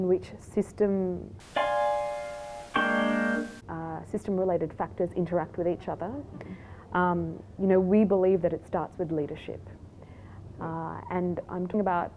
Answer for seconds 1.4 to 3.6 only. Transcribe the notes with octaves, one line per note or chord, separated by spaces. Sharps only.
D5 F5 G#5 C6
G#3 A#3 D4 G5 C#6